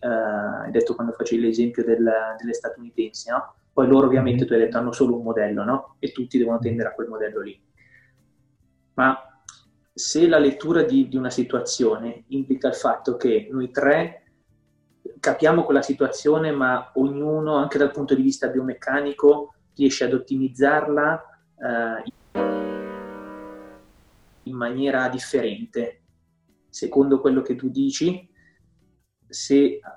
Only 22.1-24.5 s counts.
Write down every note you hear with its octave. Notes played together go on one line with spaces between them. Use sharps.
G3 A#3 D#4 B4 C#5